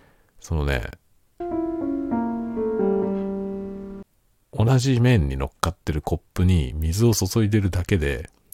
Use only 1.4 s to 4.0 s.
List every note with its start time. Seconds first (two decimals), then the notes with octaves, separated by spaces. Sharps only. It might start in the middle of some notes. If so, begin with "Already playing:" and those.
Already playing: F4
1.51 E4
1.81 C#4
2.11 A#3
2.56 A3
2.79 G3
3.02 G3